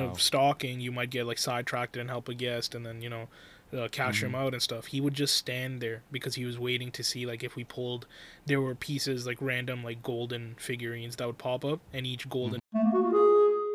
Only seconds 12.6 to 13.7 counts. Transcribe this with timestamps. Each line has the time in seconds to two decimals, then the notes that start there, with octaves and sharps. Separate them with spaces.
12.74 A3
12.84 A#3
12.93 F#4
13.03 F4
13.12 G#4